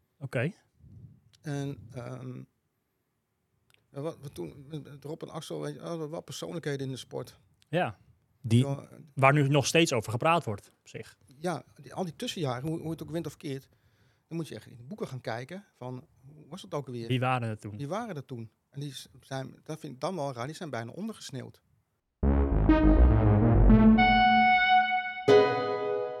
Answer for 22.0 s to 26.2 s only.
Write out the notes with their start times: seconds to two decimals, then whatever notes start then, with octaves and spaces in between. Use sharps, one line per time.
22.23 C#2
22.51 G#1
22.69 D#4
22.83 G#1
22.96 B1
23.10 A2
23.25 G#2
23.42 A#2
23.55 G1
23.70 A3
23.98 F#5
25.28 G#4 B4 D#5 F#5